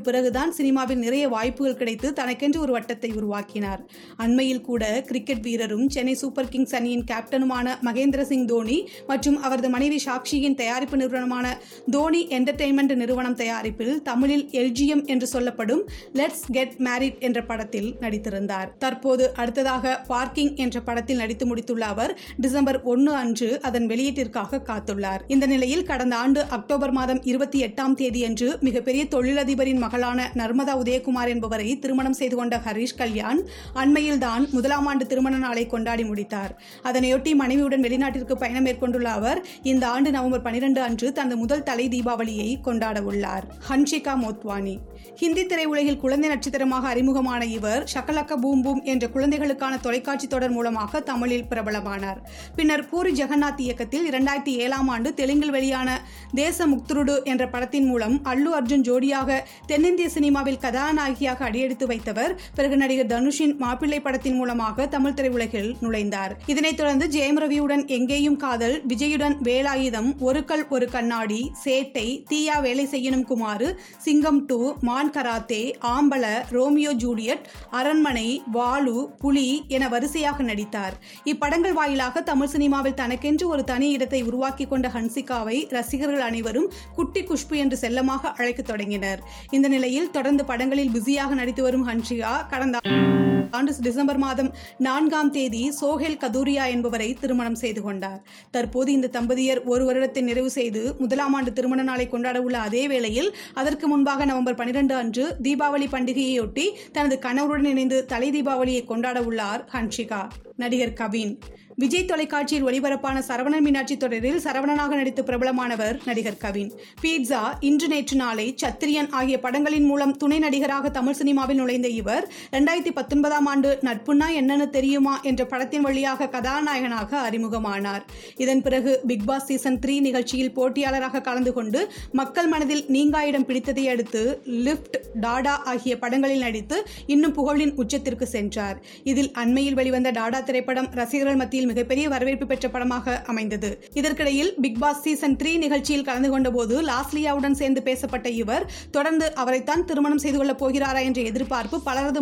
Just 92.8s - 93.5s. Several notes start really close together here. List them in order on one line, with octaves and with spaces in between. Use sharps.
G3 C3 F#2